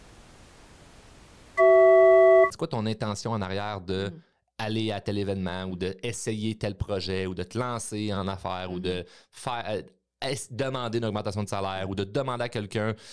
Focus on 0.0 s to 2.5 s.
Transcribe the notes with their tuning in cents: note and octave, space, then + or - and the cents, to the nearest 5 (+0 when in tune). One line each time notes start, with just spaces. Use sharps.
F#4 +35 E5 +0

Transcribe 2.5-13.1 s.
C'est quoi ton intention en arrière de Mhm. aller à tel événement ou de essayer tel projet ou de te lancer en affaires ou de faire euh, demander une augmentation de salaire ou de demander à quelqu'un